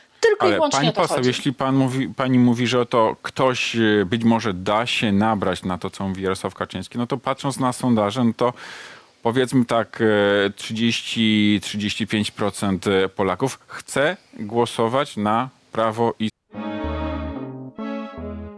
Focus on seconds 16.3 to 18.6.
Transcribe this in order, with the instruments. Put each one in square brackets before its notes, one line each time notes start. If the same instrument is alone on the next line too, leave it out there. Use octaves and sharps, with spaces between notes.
[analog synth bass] G#2 [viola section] A3 C#4 D#4
[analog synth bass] D#2
C3
[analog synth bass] A3 [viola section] C#4 C#5 E5
[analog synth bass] E2 [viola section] G#3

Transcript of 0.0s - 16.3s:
Tylko i Ale wyłącznie pani poseł, jeśli pan mówi, pani mówi, że to ktoś e, być może da się nabrać na to, co mówi Jarosław Kaczyński, no to patrząc na sondaże, no to powiedzmy tak e, 30-35% Polaków chce głosować na Prawo i